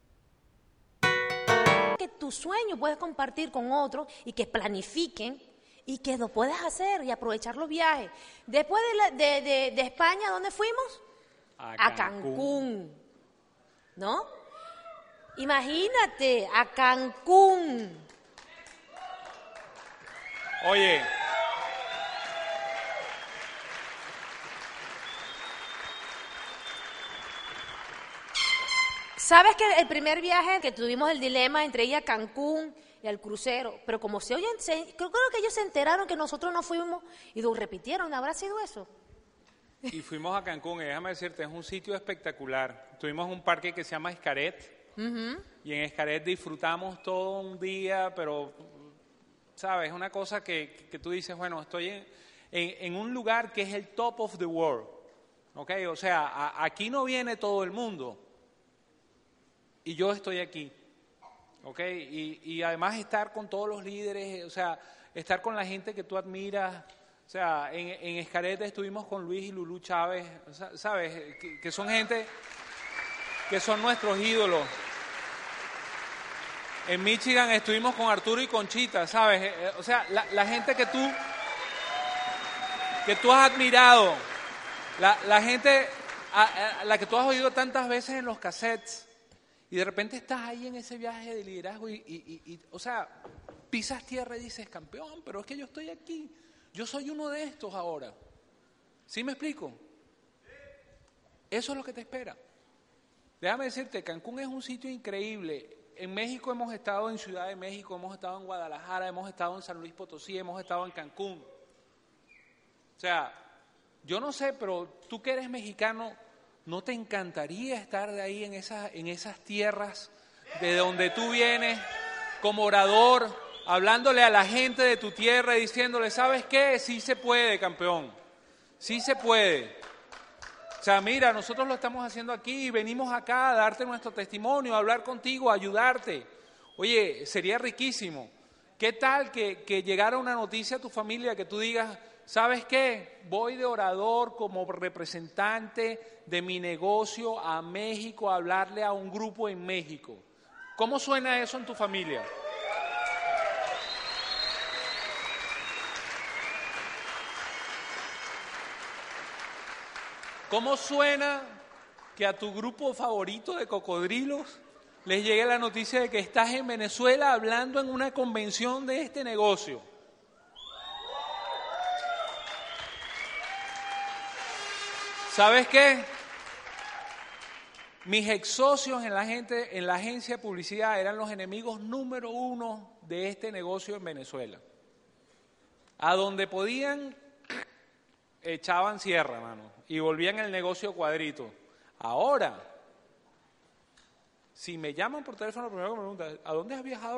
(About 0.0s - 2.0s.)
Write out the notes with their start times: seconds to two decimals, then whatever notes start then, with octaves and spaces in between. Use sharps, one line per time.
1.03 F#4 B4
1.30 F#5
1.48 A3 A#3 F#4 A4
1.66 G3 E4 C#5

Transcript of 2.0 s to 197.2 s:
que tu sueño puedes compartir con otros y que planifiquen y que lo puedas hacer y aprovechar los viajes. Después de, la- de España, ¿dónde fuimos? A Cancún. ¿No? Imagínate, a Cancún. Oye, ¿Sabes que el primer viaje que tuvimos el dilema entre ir a Cancún y al crucero? Pero como se oyen, se- creo, creo que ellos se enteraron que nosotros no fuimos y lo repitieron. ¿Habrá sido eso? Y fuimos a Cancún y déjame decirte, es un sitio espectacular. Tuvimos un parque que se llama Escaret y en Escaret disfrutamos todo un día, pero, ¿sabes? Es una cosa que, que tú dices, bueno, estoy en, en- en un lugar que es el top of the world, ¿ok? O sea, a- aquí no viene todo el mundo y yo estoy aquí. ¿ok? Y, y además estar con todos los líderes, o sea, estar con la gente que tú admiras. O sea, en, en estuvimos con Luis y Lulú Chávez, sa- ¿sabes? Que, son gente que son nuestros ídolos. En Michigan estuvimos con Arturo y Conchita, ¿sabes? Eh, eh, O sea, la, gente que tú, que tú has admirado, la, gente a, la que tú has oído tantas veces en los cassettes, y de repente estás ahí en ese viaje de liderazgo y, o sea, pisas tierra y dices, campeón, pero es que yo estoy aquí, yo soy uno de estos ahora. ¿Sí me explico? Eso es lo que te espera. Déjame decirte, Cancún es un sitio increíble. En México hemos estado en Ciudad de México, hemos estado en Guadalajara, hemos estado en San Luis Potosí, hemos estado en Cancún. O sea, yo no sé, pero tú que eres mexicano, ¿no te encantaría estar de ahí en esas, en esas tierras de donde tú vienes como orador, hablándole a la gente de tu tierra y diciéndole, ¿sabes qué? Sí se puede, campeón. Sí se puede. O sea, mira, nosotros lo estamos haciendo aquí venimos acá a darte nuestro testimonio, a hablar contigo, a ayudarte. Oye, sería riquísimo. ¿Qué tal que, que llegara una noticia a tu familia que tú digas, ¿sabes qué? Voy de orador como representante de mi negocio a México a hablarle a un grupo en México. ¿Cómo suena eso en tu familia? ¿Cómo suena que a tu grupo favorito de cocodrilos les llegue la noticia de que estás en Venezuela hablando en una convención de este negocio? ¿Sabes qué? Mis ex socios en la, en la agencia de publicidad eran los enemigos número uno de este negocio en Venezuela. A donde podían, echaban sierra, mano, y volvían el negocio cuadrito. Ahora, si me llaman por teléfono, lo primero que me preguntan, ¿a dónde has viajado